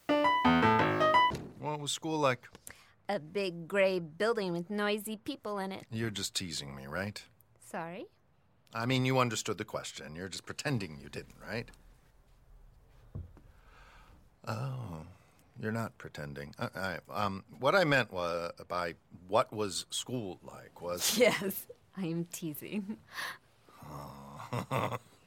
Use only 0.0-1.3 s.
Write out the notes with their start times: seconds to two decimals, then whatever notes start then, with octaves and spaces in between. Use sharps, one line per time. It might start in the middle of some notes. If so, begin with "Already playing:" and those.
0.09 D4
0.24 B5
0.45 E2
0.62 A2
0.79 G#1
1.00 D#5
1.14 B5